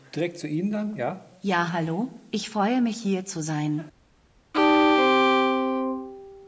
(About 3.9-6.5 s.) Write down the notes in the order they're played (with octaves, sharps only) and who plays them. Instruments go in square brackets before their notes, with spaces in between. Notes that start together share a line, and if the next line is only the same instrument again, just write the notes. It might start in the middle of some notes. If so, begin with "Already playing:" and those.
[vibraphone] D#4 D5 A5 [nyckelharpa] G4
[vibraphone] C4 C5 C6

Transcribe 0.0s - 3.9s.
direkt zu Ihnen dann, ja? Ja, hallo. Ich freue mich hier zu sein.